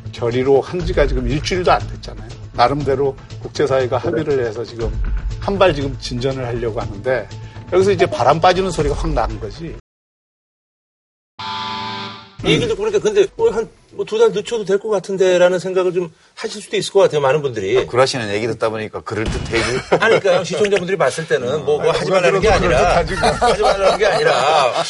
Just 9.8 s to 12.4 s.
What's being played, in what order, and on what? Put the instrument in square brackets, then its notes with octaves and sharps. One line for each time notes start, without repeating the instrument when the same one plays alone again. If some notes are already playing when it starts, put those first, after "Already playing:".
[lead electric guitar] A2 G3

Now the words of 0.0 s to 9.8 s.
결의로 한 지가 지금 일주일도 안 됐잖아요. 나름대로 국제사회가 합의를 해서 지금 한 발 지금 진전을 하려고 하는데 여기서 이제 바람 빠지는 소리가 확 나는 거지.